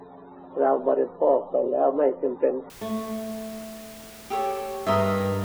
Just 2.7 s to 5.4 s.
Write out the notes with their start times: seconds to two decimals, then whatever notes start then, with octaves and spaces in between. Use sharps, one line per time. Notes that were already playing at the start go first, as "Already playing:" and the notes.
2.81 A3
4.30 G4 A4 C#5
4.87 G2 A#4 D#5 E5